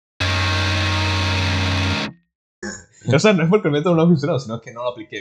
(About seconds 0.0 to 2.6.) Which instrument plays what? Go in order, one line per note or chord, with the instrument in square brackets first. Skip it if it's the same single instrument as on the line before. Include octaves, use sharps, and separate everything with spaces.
[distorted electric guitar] C#2 D#3 [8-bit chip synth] F#2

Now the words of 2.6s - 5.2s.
O sea, no es porque el método no ha funcionado, sino que no lo apliqué